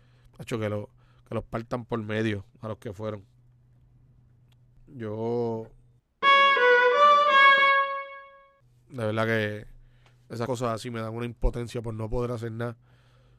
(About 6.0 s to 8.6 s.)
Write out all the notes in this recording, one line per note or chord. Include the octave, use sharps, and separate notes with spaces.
C#5
B4
D5
C#5